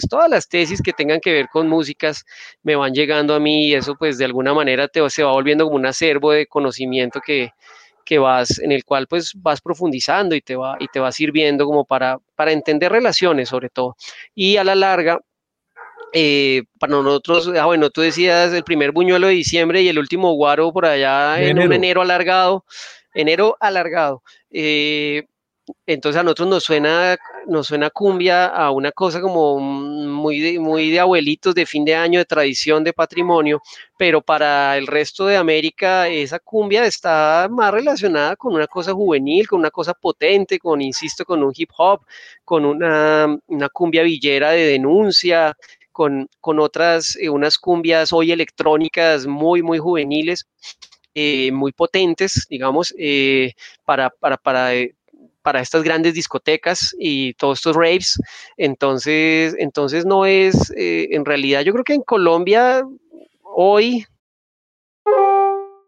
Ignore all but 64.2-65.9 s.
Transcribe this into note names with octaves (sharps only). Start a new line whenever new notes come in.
G#4
C5
G4